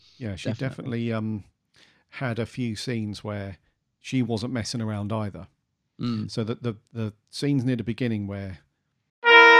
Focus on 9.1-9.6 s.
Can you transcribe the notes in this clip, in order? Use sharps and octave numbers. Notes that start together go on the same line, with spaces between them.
B3 E4 A#4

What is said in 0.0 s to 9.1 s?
Yeah, she definitely, um, had a few scenes where she wasn't messing around either. Mm. So that the the scenes near the beginning where